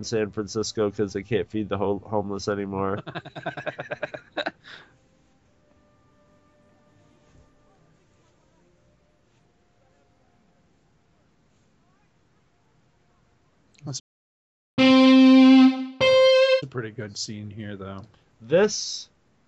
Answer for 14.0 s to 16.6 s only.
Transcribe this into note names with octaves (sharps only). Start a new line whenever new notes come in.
C4
C5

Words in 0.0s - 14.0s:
San Francisco because they can't feed the ho- homeless anymore. That's